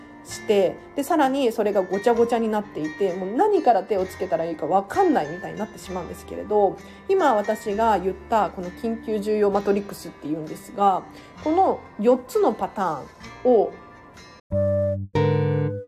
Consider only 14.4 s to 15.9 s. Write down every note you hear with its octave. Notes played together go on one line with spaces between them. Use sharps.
G2 D5
G#2 D3 A#4 B4